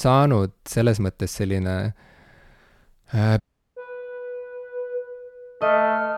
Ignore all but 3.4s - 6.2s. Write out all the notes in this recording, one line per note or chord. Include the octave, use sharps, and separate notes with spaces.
B4
A3 D#5 F6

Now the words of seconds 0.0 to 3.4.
saanud selles mõttes selline äh, Äh,